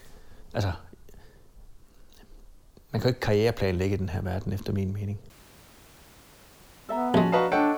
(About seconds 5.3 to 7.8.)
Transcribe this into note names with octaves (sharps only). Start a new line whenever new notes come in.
B3 A4 E5 A#5
A#1 G#3 C#4 F#4 A5
D4 F#4 B4 D#5 F5 A5 A#5
D4 A4 C#5 D#5 F#5 G5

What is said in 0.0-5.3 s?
Altså, man kan jo ikke karriereplanlægge i den her verden, efter min mening.